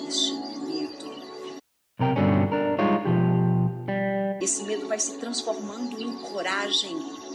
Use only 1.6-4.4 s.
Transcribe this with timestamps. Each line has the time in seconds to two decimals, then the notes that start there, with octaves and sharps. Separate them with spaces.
1.99 B1 C3 A#4 G5
2.16 G2 B2 D3 G3 C#4
2.52 D4 A#4
2.79 G3 G#3 D#4 F4 C#5
3.05 B2 F3 G4
3.88 G3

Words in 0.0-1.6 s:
este medo.